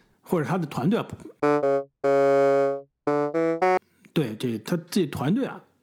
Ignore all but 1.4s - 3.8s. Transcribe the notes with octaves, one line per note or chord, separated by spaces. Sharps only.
D3
C#3
C#3
D3
E3
F#3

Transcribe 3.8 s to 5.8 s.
对这他自己团队啊